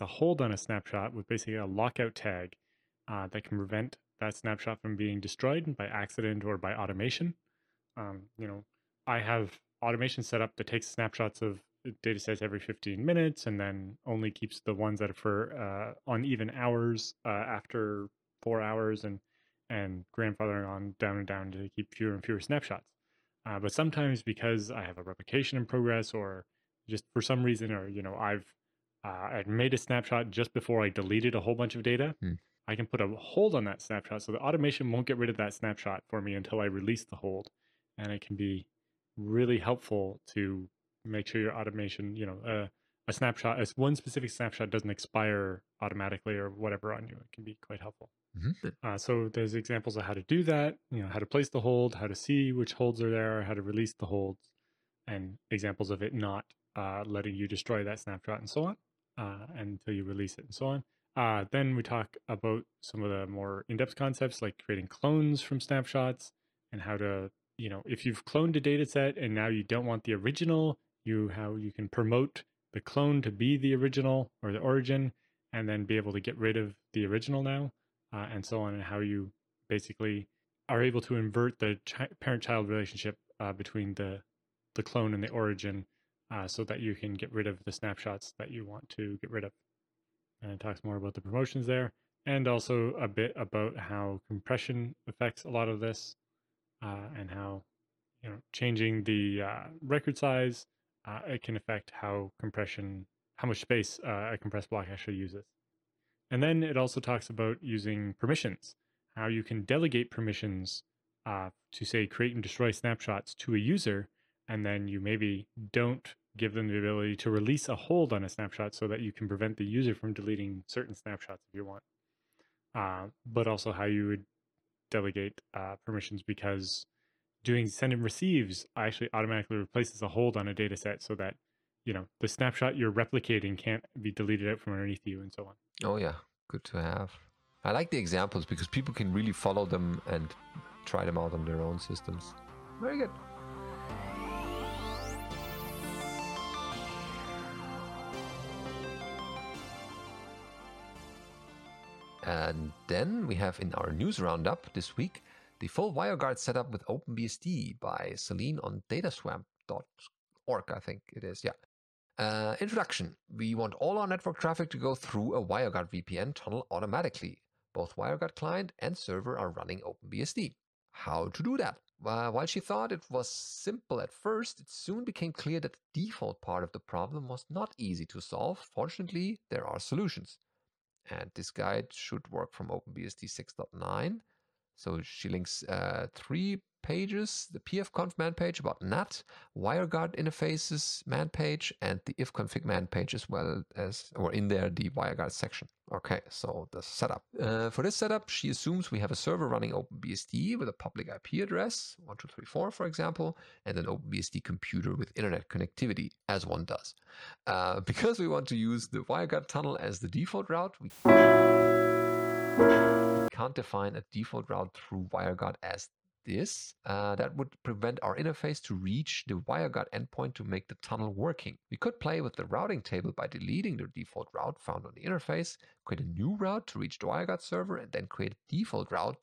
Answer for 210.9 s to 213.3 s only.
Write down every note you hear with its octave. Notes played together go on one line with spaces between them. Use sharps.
A#2 F#3 C#4 E4
A#2 A#3 C#4 E4